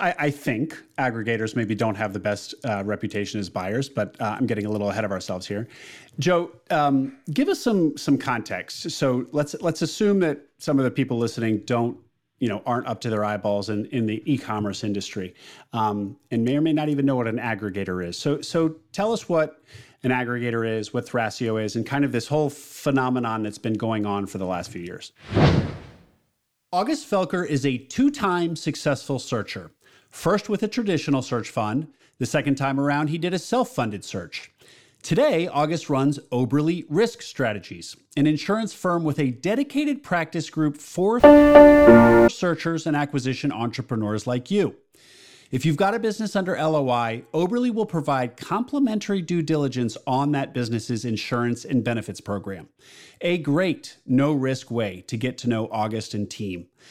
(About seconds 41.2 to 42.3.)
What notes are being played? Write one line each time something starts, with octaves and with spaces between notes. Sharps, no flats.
D4
D4
A#2